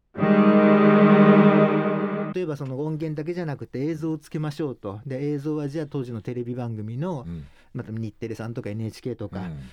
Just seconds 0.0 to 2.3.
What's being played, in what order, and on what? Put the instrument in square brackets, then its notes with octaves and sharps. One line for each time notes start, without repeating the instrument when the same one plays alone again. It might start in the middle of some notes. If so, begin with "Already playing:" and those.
[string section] D#3 G3 G#3